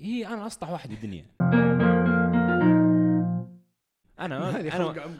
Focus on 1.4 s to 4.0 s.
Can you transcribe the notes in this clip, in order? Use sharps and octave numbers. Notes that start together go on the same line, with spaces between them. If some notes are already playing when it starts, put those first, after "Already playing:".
Already playing: F2 C3 F3
A#3
F2 F3 A#3
A#3
A#3
F4
A#2 F3 D#4